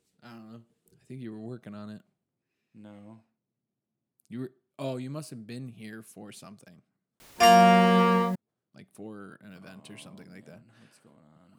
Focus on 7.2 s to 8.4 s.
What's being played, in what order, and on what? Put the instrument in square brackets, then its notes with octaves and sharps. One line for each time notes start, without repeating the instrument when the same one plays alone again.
[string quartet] F#3 [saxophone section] A#3 [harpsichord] F4 A#5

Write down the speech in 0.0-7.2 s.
I don't know. I think you were working on it. No. You were. Oh, you must have been here for something,